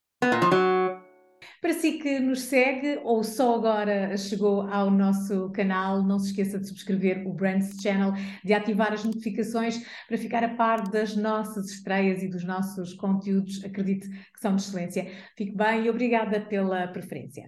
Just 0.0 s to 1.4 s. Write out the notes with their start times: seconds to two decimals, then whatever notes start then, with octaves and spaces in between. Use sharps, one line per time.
0.22 B3
0.32 A#2
0.42 F3
0.52 F#3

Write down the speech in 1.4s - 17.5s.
Para si que nos segue ou só agora chegou ao nosso canal, não se esqueça de subscrever o Brands Channel, de ativar as notificações para ficar a par das nossas estreias e dos nossos conteúdos. Acredite que são de excelência. Fique bem e obrigada pela preferência.